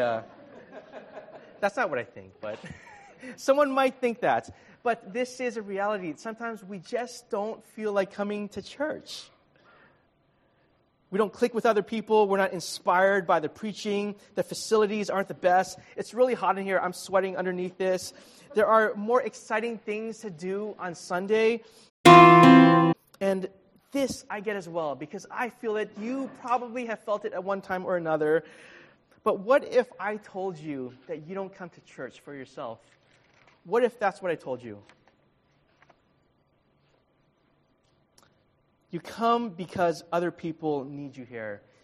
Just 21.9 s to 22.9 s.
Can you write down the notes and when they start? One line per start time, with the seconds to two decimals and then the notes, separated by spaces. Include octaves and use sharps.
22.05 E3 F4
22.43 C4